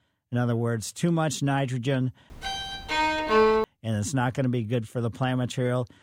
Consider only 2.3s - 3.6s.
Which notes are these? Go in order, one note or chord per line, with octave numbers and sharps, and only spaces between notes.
G5
D#4
A3